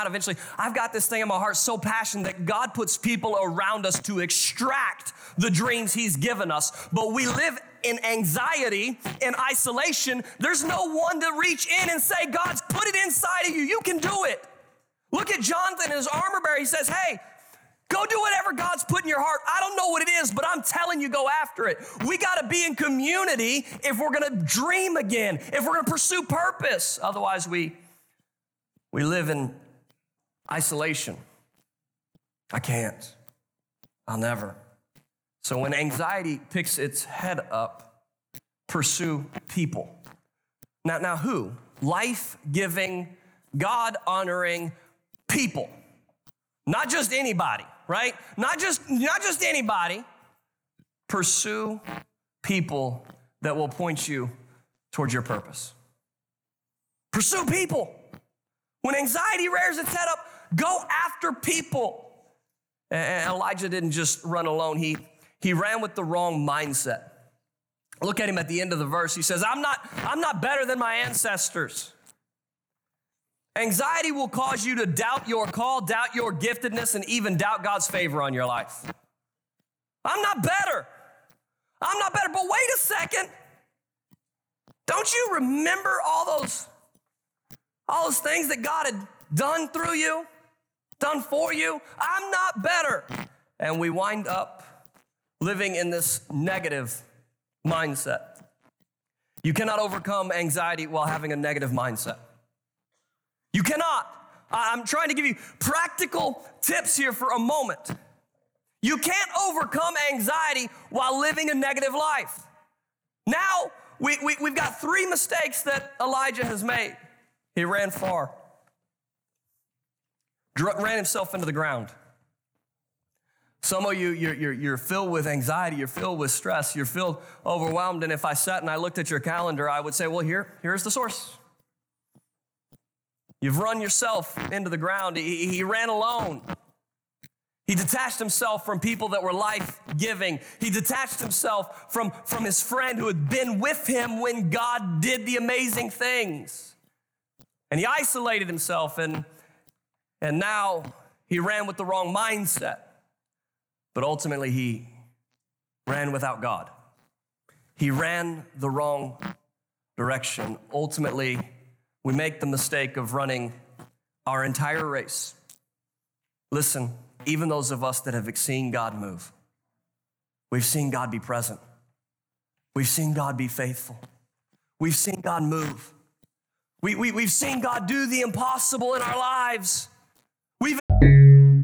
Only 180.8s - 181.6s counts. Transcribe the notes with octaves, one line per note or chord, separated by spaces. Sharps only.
G1
C#3